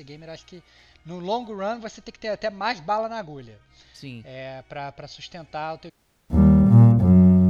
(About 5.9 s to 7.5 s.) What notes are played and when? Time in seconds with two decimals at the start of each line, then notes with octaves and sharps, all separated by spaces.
6.32 D#2 G3
6.68 A#2
7.01 F#2